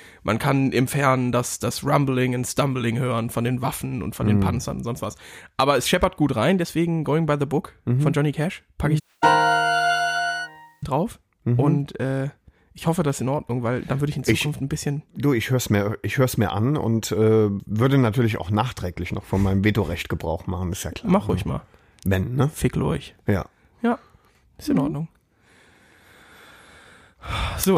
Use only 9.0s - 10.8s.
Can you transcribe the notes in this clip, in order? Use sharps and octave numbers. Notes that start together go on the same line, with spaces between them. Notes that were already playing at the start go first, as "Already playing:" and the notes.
D#3 C5 F5 A#5 B5 F#6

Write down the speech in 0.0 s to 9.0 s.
man kann im Fernen das, das Rumbling und Stumbling hören von den Waffen und von den Panzern und sonst was. Aber es scheppert gut rein, deswegen Going by the Book von Johnny Cash packe ich